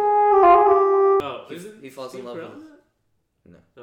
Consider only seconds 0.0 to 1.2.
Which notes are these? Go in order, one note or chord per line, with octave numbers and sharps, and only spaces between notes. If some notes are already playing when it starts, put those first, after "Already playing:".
Already playing: G#4
G4
F4
G#4
G4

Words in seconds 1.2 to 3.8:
Oh, he, isn't he falls in love Carell with. in that? No.